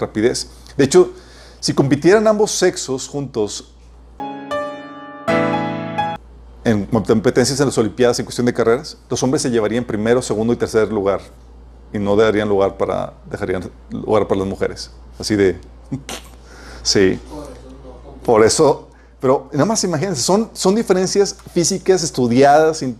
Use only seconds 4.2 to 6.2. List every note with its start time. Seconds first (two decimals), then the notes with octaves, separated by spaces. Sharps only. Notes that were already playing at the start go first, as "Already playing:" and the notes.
Already playing: D3 G#3 C#4 G#5
4.51 D5
5.28 A2 E3 B3 D4 E5
5.53 G#5
5.98 G#5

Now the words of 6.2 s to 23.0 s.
en competencias en las Olimpiadas en cuestión de carreras, los hombres se llevarían primero, segundo y tercer lugar y no darían lugar para dejarían lugar para las mujeres. Así de sí. Por eso, pero nada más imagínense, son, son diferencias físicas estudiadas